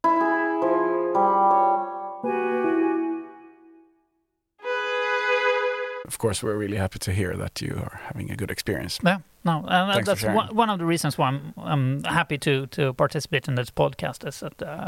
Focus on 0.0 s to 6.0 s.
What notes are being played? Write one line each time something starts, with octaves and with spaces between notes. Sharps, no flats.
E4
G#4
F3
G3
C#5
A#3 F#4 G4 B4 G#5
E4
G#4 B4